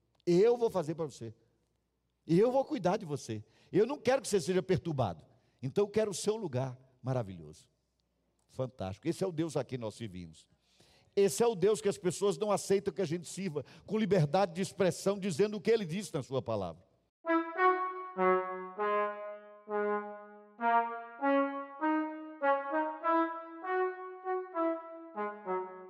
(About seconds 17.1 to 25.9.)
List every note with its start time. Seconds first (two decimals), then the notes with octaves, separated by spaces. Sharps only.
17.26 E4
17.57 F#4
18.17 F#3
18.78 G#3
19.69 G#3
20.61 A#3
21.21 C#4
21.81 D#4
22.42 C#4
22.72 D#4
23.03 E4
23.64 F#4
24.25 F#4
24.54 E4
25.16 G#3
25.46 F#3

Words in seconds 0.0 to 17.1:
Eu vou fazer para você. Eu vou cuidar de você. Eu não quero que você seja perturbado. Então eu quero o seu lugar maravilhoso. Fantástico. Esse é o Deus a quem nós servimos. Esse é o Deus que as pessoas não aceitam que a gente sirva com liberdade de expressão, dizendo o que ele disse na sua palavra.